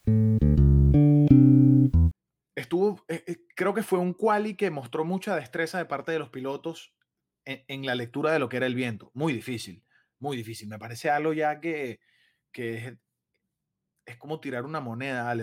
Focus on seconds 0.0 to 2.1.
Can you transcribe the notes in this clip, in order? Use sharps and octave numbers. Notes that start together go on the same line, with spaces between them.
A2
D2
C#2
D3
C3 C4 D4
E2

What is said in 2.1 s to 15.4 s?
estuvo, eh, eh, creo que fue un quali que mostró mucha destreza de parte de los pilotos en, la lectura de lo que era el viento. Muy difícil, muy difícil. Me parece algo ya que, es, como tirar una moneda, Ale.